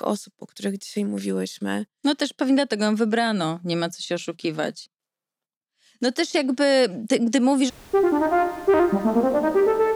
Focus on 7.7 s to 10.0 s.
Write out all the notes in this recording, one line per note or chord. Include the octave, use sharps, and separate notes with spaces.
G4
F4
D4
D#4
F4
G4
D#4
F4
G3
A3
A#3
C4
D4
D#4
G4
A4
A4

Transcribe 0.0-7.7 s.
osób, o których dzisiaj mówiłyśmy. No też pewnie dlatego ją wybrano, nie ma co się oszukiwać. No też jakby, ty, gdy mówisz